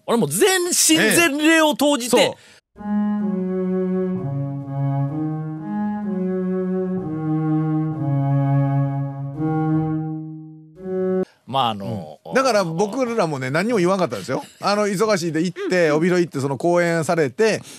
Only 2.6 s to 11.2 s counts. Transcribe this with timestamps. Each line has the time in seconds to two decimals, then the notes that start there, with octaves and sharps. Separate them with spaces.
2.79 G#3
3.26 F#3
4.20 C#3
4.67 C#3
5.14 D#3
5.62 G#3
6.08 F#3
7.02 D#3
7.97 C#3
9.38 D#3
10.80 F#3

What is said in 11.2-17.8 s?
まああのだから僕らもね何にも言わんかったんですよ。あの忙しいで行って帯広行ってその講演されて